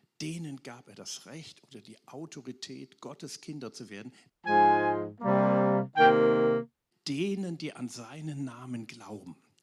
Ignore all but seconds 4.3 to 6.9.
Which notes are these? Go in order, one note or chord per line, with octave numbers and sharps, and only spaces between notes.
G#2 F3 G#3 G#5
C3 G3 A#3
C3 D#3 A#3 G5